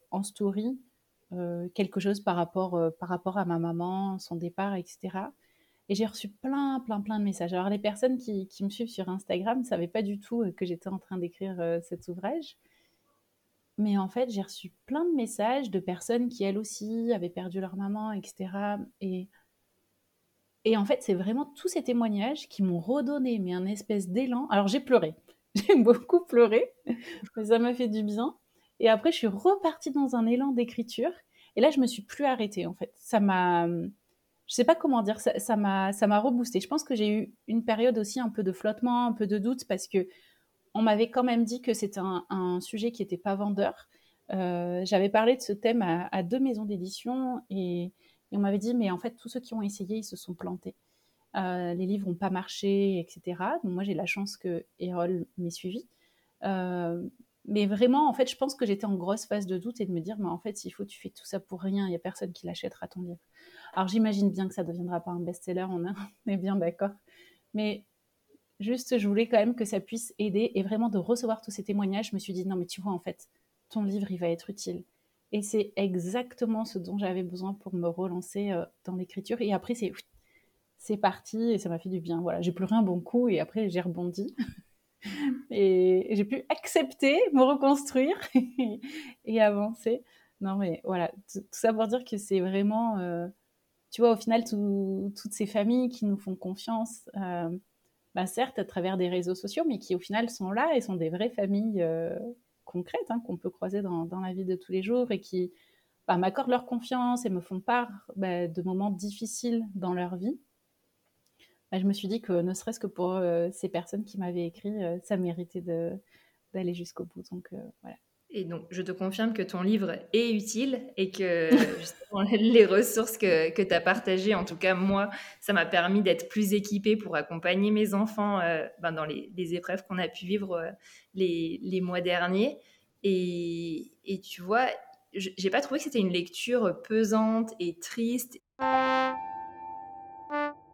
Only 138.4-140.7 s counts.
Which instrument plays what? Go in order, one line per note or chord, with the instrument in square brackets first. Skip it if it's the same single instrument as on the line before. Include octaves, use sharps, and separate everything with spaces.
[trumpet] C4 [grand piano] A5
[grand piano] G5
A5
[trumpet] D4